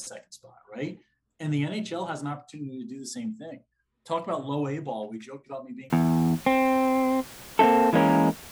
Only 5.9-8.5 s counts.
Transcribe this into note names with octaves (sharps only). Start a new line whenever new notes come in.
E2
C4
A#3 C4 D#4 E4 A4
E3 G#3 A#3 C#4 A#4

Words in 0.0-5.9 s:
second spot, right? And the NHL has an opportunity to do the same thing. Talk about low A ball. We joked about me being